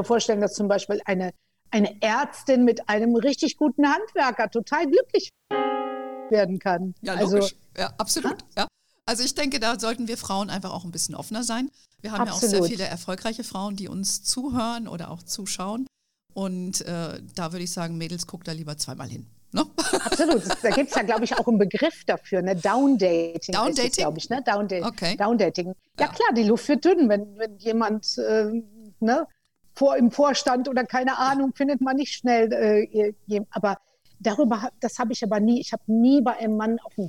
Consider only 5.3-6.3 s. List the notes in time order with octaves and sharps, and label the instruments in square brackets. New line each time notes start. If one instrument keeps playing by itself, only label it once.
[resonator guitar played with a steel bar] C4 C#4 G#4